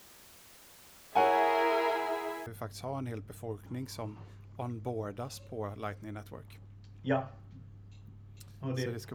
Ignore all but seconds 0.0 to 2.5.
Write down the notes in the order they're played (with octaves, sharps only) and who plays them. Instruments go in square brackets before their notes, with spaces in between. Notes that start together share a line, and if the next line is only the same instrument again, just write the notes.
[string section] E4 G#4 E5 [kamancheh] A#4 [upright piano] C#5 F#5 G#5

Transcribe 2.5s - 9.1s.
vi faktiskt har en hel befolkning som onboardas på Lightning Network. Ja, det... Så det ska